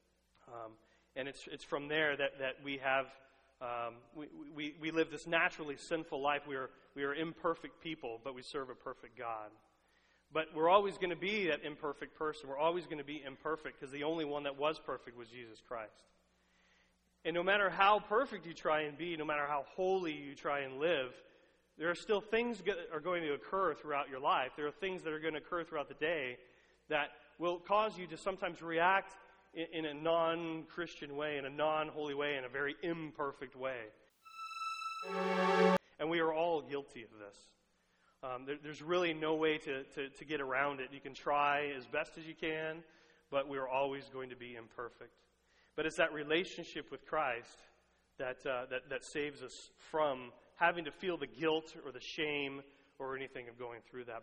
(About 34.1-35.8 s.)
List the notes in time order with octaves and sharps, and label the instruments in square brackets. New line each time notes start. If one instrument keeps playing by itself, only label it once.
[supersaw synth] E6
F#3 G4 A4 C#5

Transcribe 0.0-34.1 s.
Um, and it's, it's from there that, that we have, um, we, we, we live this naturally sinful life. We are, we are imperfect people, but we serve a perfect God. But we're always going to be that imperfect person. We're always going to be imperfect because the only one that was perfect was Jesus Christ. And no matter how perfect you try and be, no matter how holy you try and live, there are still things that are going to occur throughout your life. There are things that are going to occur throughout the day that will cause you to sometimes react in, a non Christian way, in a non holy way, in a very imperfect way.